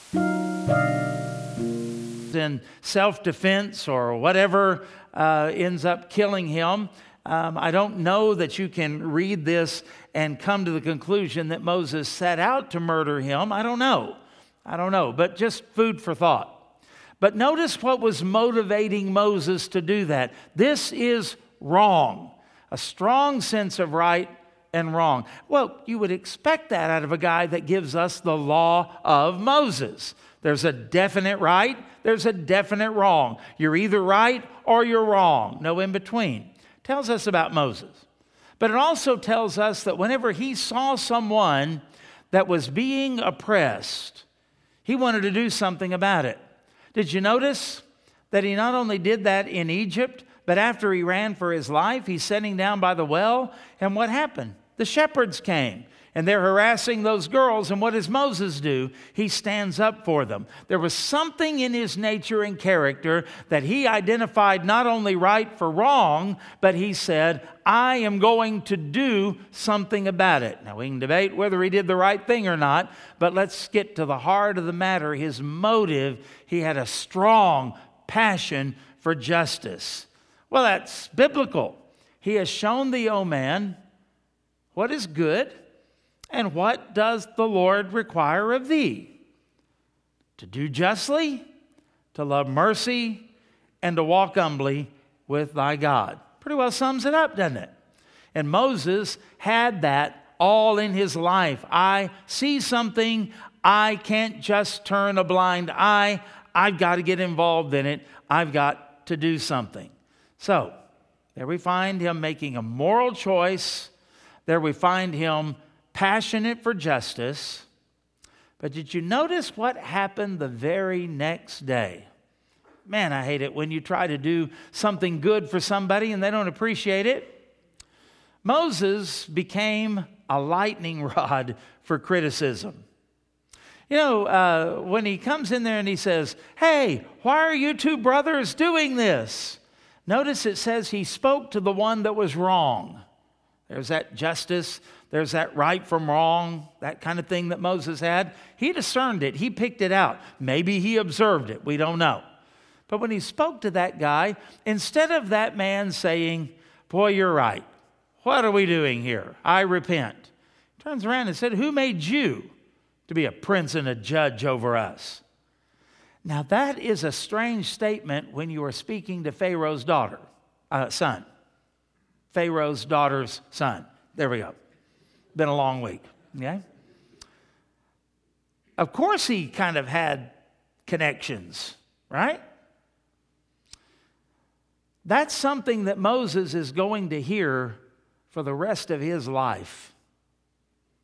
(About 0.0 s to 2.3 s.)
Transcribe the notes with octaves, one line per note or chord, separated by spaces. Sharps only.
F#3 D#4 F4 F5
B2 D3 D5 D#5 F5
A#3 F4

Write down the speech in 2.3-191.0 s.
in self defense or whatever, uh, ends up killing him. Um, I don't know that you can read this and come to the conclusion that Moses set out to murder him. I don't know. I don't know, but just food for thought. But notice what was motivating Moses to do that. This is wrong. A strong sense of right and wrong. Well, you would expect that out of a guy that gives us the law of Moses. There's a definite right, there's a definite wrong. You're either right or you're wrong, no in between. Tells us about Moses. But it also tells us that whenever he saw someone that was being oppressed, he wanted to do something about it. Did you notice that he not only did that in Egypt, but after he ran for his life, he's sitting down by the well, and what happened? The shepherds came and they're harassing those girls. And what does Moses do? He stands up for them. There was something in his nature and character that he identified not only right for wrong, but he said, I am going to do something about it. Now, we can debate whether he did the right thing or not, but let's get to the heart of the matter. His motive, he had a strong passion for justice. Well, that's biblical. He has shown the, O man, what is good, and what does the Lord require of thee? To do justly, to love mercy, and to walk humbly with thy God. Pretty well sums it up, doesn't it? And Moses had that all in his life. I see something, I can't just turn a blind eye. I've got to get involved in it. I've got to do something. So, There we find him making a moral choice. There we find him passionate for justice. But did you notice what happened the very next day? Man, I hate it when you try to do something good for somebody and they don't appreciate it. Moses became a lightning rod for criticism. You know, uh, when he comes in there and he says, Hey, why are you two brothers doing this? Notice it says he spoke to the one that was wrong. There's that justice, there's that right from wrong, that kind of thing that Moses had. He discerned it, he picked it out. Maybe he observed it, we don't know. But when he spoke to that guy, instead of that man saying, Boy, you're right, what are we doing here? I repent. He turns around and said, Who made you to be a prince and a judge over us? Now, that is a strange statement when you are speaking to Pharaoh's daughter, uh, son. Pharaoh's daughter's son. There we go. Been a long week, okay? Of course, he kind of had connections, right? That's something that Moses is going to hear for the rest of his life.